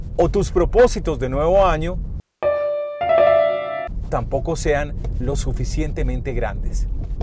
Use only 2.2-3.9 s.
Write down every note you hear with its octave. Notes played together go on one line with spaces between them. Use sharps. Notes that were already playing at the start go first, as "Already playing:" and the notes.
D5
F5
E5
D5
E5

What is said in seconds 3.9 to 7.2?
tampoco sean lo suficientemente grandes.